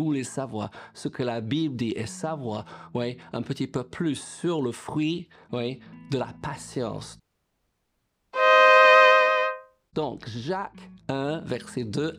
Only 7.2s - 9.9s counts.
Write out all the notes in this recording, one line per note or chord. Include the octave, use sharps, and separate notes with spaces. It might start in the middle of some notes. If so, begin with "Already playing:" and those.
C5 D#5